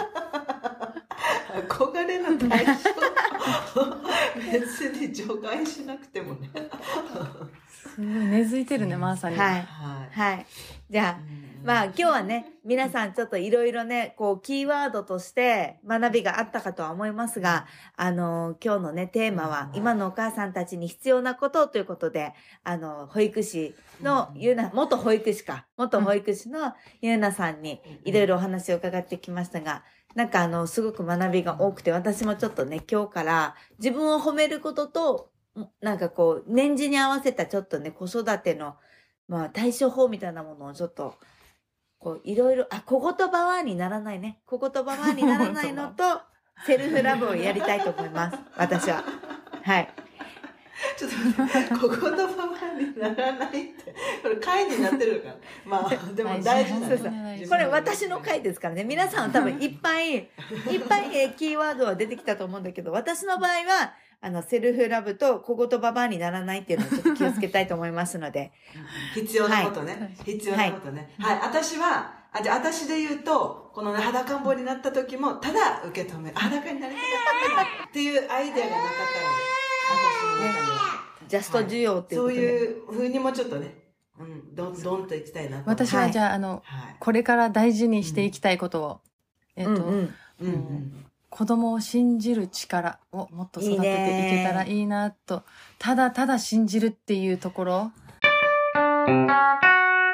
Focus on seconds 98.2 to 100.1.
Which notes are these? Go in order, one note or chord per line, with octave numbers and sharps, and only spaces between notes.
D5
D5
D4
C3
C#4
F#4